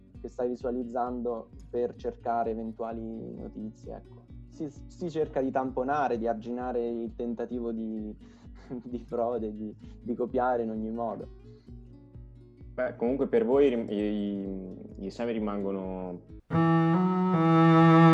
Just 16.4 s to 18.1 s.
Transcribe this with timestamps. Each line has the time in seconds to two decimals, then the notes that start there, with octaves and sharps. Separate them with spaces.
16.52 E3
16.93 F#3
17.33 E3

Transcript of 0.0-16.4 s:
che stai visualizzando per cercare eventuali notizie. Ecco. Si, si, cerca di tamponare, di arginare il tentativo di, di frode, di, di, copiare in ogni modo. Beh, comunque per voi i, gli esami rimangono